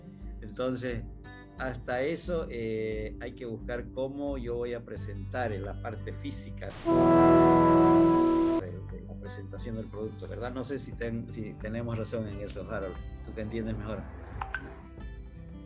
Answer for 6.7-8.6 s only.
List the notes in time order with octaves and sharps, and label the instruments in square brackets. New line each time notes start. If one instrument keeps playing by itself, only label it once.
[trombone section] E2 B2 F#3 E4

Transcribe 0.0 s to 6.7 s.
Entonces, hasta eso eh, hay que buscar cómo yo voy a presentar en la parte física